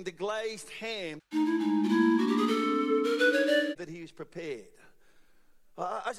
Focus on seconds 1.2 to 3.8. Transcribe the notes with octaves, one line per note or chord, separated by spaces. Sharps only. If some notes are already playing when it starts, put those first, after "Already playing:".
A3 D#4
E4
G#3 D#4
A#3 F4
A3 E4
D4 F#4
G4
G#4
D4 A4
C4
D4 A#4
D#4 B4
C#5
D5